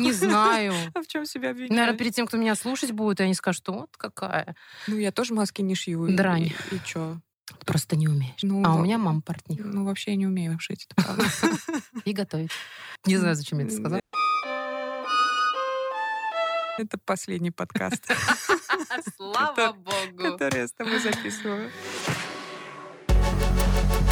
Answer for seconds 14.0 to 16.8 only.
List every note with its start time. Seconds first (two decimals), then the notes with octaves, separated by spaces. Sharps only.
14.13 D6 D#6
14.46 C4 D5
15.06 D#6 F#6
15.53 C5
15.94 A5
16.34 E5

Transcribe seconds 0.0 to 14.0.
Не знаю. А в чем себя обвиняешь? Наверное, перед тем, кто меня слушать будет, и они скажут, что вот какая. Ну, я тоже маски не шью. Дрань. И, и что? Просто не умеешь. Ну, а у меня мама портних. Ну, вообще я не умею шить, это правда. И готовить. Не знаю, зачем я это сказала.